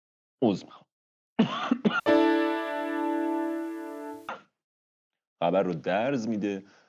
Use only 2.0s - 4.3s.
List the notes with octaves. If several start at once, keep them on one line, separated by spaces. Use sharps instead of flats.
D4 E4 A4 D5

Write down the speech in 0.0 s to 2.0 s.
می‌خوام.